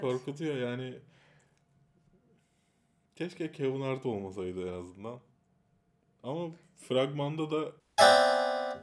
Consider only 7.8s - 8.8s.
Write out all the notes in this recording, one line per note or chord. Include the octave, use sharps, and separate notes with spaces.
B3 C4 D5 E5 G#5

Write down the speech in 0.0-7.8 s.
Korkutuyor yani. Keşke Kevin Hart olmasaydı en azından. Ama fragmanda da